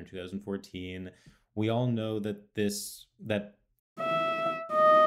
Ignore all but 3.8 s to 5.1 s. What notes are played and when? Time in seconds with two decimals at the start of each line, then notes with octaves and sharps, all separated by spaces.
4.00 E5
4.73 D#5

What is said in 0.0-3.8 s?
or 2014 we all know that this that